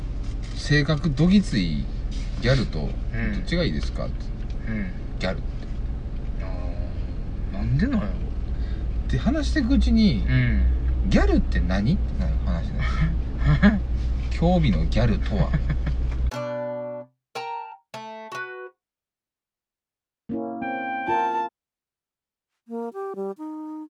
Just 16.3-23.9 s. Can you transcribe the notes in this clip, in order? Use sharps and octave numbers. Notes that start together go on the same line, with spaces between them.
B2 D4 D5
A#4 G5 A5 A#5
A3
F#4 B4
A#3 C#4 E4
C4 G5
F4 A#4 A5
A#3
G4
G3
D#4